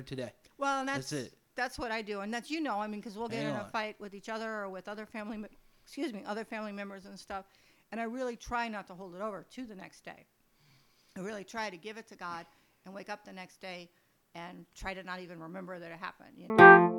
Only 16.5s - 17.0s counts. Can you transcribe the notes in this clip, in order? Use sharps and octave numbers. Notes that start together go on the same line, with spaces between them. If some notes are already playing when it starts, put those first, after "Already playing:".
Already playing: A3
F3 G4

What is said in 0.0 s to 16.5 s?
today. Well, and that's That's it. That's what I do, and that's you know. I mean, because we'll get Hang in a fight with each other or with other family, excuse me, other family members and stuff, and I really try not to hold it over to the next day. I really try to give it to God and wake up the next day and try to not even remember that it happened. You